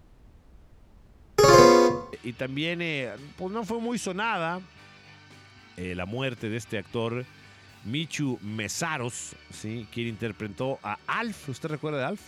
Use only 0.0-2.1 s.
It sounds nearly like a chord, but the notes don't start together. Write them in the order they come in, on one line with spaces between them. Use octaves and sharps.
G#4 C#4 F4 C5 B3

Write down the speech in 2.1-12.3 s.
Y también, eh, pues no fue muy sonada eh, la muerte de este actor, Michu Mesaros, ¿sí? Quien interpretó a Alf. ¿Usted recuerda de Alf?